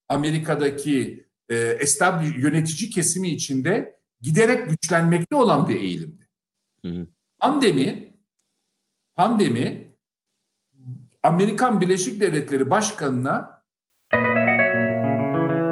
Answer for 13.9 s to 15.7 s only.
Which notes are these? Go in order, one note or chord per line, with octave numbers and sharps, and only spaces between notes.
A#2 B4 D#5
A#2 B4 D#5
C#5 E5
F#3 D#5 F#5
F#3 C#5 E5
A#2
A#2
C#3
C#3
E3
E3